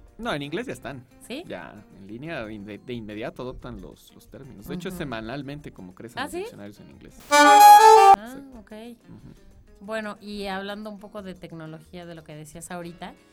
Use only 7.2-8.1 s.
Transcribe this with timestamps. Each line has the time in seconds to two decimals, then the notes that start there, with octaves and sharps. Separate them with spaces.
7.32 D4
7.44 G#4
7.59 G#5
7.79 A4
7.96 G4